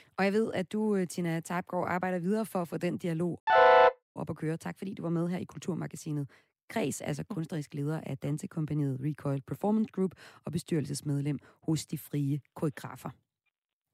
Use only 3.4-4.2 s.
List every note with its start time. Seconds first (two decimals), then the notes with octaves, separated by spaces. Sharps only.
3.47 A5
3.50 F#5
3.53 E5
3.55 C5
3.58 B4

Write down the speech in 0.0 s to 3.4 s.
Og jeg ved, at du, øh, Tina Tabgaard, arbejder videre for at få den dialog